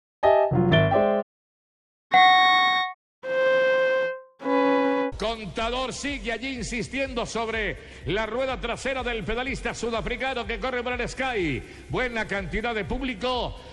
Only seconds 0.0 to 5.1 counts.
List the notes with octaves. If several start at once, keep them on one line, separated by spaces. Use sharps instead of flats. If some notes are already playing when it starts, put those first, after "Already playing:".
G4 D#5 E5 G#5 A5
F1 F#3 F4
G#1 E5 A6 D7 G7
G#3 C5 D5 E5 G5
F#5 C#6 A#6
C5
C#4 B4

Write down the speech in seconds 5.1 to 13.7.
Contador sigue allí insistiendo sobre la rueda trasera del pedalista sudafricano que corre por el Sky. Buena cantidad de público.